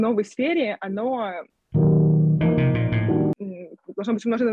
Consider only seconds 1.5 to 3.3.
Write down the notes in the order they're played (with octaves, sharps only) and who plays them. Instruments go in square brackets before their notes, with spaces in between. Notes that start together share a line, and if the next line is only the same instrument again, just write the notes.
[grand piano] A#2 F#3 A#3 D#4 G4 [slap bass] D#3
[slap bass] E3 [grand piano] F3 A#3 D#4
[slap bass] C3
A#2
A2
[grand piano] D#3 G3 A#3 D4 F#4